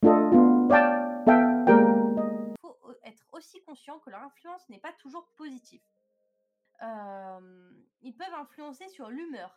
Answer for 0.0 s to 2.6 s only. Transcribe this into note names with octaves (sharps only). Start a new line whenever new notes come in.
A3 D4 F4 A4 D#5
B3 D4 F4
C#5 D5 F5 G5 A5
B3 A4 E5 F5 G5
G#3 A#3 G4 A#4 D5 G5
D#5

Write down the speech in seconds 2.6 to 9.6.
être aussi conscient que leur influence n'est pas toujours positive. ils peuvent influencer sur l'humeur.